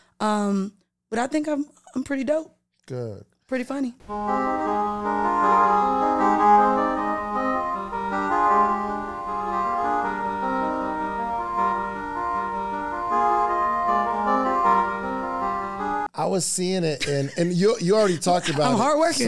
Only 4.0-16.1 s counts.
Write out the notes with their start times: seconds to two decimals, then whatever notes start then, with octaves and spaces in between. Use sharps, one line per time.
4.09 G#3
4.27 C4 G4
4.46 D#4
4.59 G4
4.65 G#3 G#4
4.85 G#3
5.04 D4 A#4
5.24 F4
5.42 G3 G#4
5.51 A#4
5.59 G3 G#4
5.81 C4
6.01 D#4
6.19 G#3 G4
6.38 G#3 G#4
6.57 C4 C5
6.77 D#4 D5
6.96 G#3 D#5
7.15 G#3
7.34 C4 D#5
7.53 F4
7.73 G3
7.91 G3 A#4
8.11 D4 G4
8.30 F4 G#4
8.49 G#3 G4
8.69 G#3
8.88 D4
9.07 F4
9.26 G3 G#4
9.46 F4
9.51 G4
9.65 A#3
9.77 G#4
9.83 D4
10.03 G3 A#4
10.23 G3
10.42 C4
10.61 D#4
10.80 G3
11.00 G3
11.18 A#3
11.38 F4
11.56 G3 A#4
11.75 G3
11.95 D4
12.15 F4
12.34 G3
12.52 G3
12.72 D4
12.91 F4
13.10 A#3 G#4
13.30 F4
13.49 F4 D#5
13.68 A#3
13.87 G#3 D5
14.06 G#3 A#4
14.26 C4 D5
14.45 F4 G4
14.64 G3 A#4
14.84 G3
15.02 C4
15.21 F4
15.41 G3 G4
15.60 G3
15.79 D4 G#4